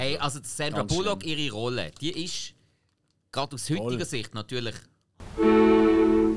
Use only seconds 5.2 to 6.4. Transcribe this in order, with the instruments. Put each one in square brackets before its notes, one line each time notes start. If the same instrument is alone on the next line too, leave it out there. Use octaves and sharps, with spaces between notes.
[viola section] A3 F#4 A4 [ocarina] E4